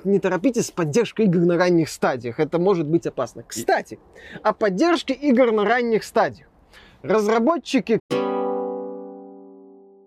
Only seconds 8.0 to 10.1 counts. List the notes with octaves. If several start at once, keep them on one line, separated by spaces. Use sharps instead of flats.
G3 B3 C#4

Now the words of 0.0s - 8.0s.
не торопитесь с поддержкой игр на ранних стадиях. Это может быть опасно. Кстати, о поддержке игр на ранних стадиях. Разработчики